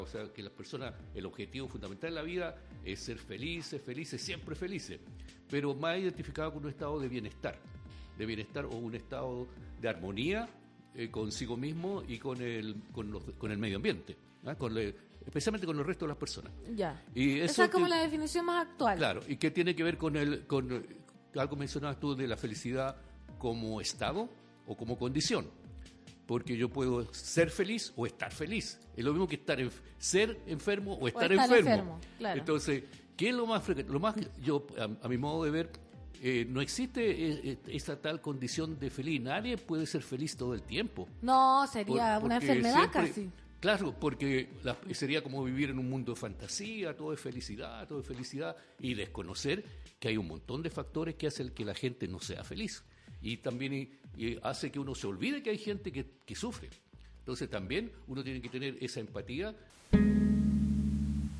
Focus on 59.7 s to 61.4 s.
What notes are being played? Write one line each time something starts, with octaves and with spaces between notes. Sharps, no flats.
D2 F#3 G#3 B3